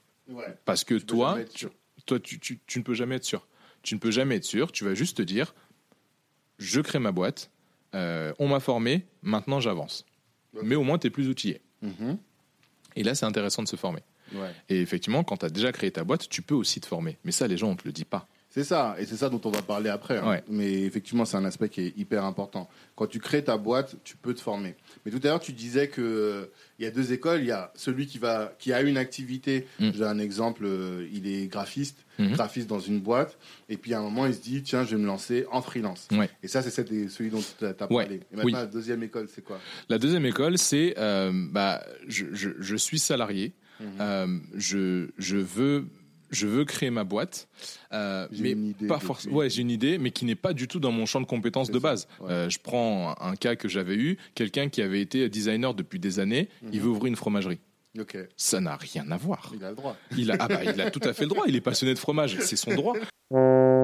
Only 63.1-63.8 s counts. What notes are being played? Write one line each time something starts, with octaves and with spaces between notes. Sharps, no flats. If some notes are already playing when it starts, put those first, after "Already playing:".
C3